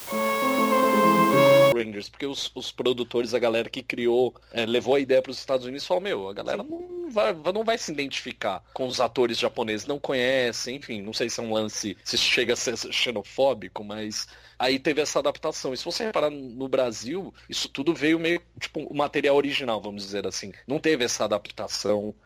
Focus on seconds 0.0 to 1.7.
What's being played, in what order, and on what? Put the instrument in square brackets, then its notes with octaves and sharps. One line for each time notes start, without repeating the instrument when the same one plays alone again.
[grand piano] A3 [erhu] C#5
[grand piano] C4
A3
[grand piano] C4 [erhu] C5
[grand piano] A3
G#3
E3
E3
[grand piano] C#3 [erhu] C#5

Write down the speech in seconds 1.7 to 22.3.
Rangers? Porque os, os produtores, a galera que criou, eh, levou a ideia para os Estados Unidos e falou, meu, a galera não vai, não vai se identificar com os atores japoneses, não conhece, enfim, não sei se é um lance, se chega a ser xenofóbico, mas aí teve essa adaptação. E se você reparar no Brasil, isso tudo veio meio, tipo, o material original, vamos dizer assim. Não teve essa adaptação.